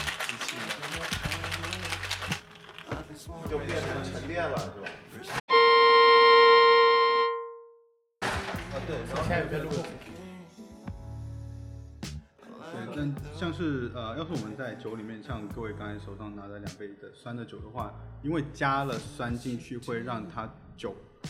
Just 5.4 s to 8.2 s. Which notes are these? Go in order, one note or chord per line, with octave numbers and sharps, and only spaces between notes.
A#4 C6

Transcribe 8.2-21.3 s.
啊，对，然后现在有在录。对，但像是呃，要是我们在酒里面，像各位刚才手上拿的两杯的酸的酒的话，因为加了酸进去，会让它酒